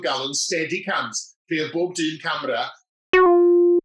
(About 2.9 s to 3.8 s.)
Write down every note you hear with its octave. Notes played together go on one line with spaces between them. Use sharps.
F#4
F4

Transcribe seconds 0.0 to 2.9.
gael yn steady cams, fe oedd bob dyn camera